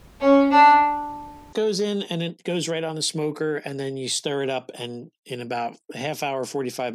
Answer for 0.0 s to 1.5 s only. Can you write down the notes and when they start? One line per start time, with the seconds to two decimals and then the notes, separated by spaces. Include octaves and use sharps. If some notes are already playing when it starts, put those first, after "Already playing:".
0.20 C#4
0.50 D4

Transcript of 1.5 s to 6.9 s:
goes in and it goes right on the smoker and then you stir it up and in about a half hour 45